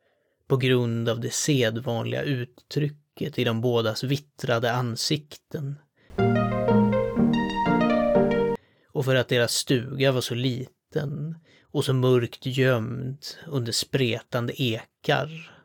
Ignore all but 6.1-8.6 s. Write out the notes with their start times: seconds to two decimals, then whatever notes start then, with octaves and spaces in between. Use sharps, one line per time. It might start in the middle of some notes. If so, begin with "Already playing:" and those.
6.18 A#2 G3 A#3 F5
6.35 D#5
6.51 C5
6.67 A#2 G#3 A#4
6.92 C5
7.16 D#3 G3 A#3
7.33 A#5
7.50 A#5
7.66 D3 F3 A#3 F5
7.81 D#5
7.90 D5
8.15 D3 G3 A#3 A#4
8.31 A#4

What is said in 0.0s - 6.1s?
På grund av det sedvanliga uttrycket i de bådas vittrade ansikten